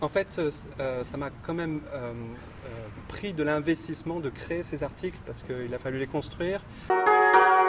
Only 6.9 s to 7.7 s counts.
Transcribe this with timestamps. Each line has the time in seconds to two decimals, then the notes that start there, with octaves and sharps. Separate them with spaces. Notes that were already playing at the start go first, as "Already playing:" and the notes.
Already playing: F#3 F#4 A#4
7.06 G#4
7.33 F#4 A#4